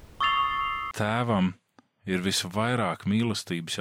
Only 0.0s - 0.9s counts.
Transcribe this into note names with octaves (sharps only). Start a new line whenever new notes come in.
C#6 D#6 E6 A6 C7 F7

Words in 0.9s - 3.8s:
tēvam ir visvairāk mīlestības